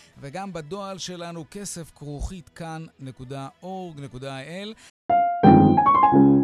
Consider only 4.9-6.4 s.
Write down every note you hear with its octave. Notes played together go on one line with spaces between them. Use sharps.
F5
G1 F2 D#3 G#3 G5
G#5
C#6
C6
G#5
C#2 C#3 G#3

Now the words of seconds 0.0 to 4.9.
וגם בדואל שלנו, כסף כרוכית כאן.org.il.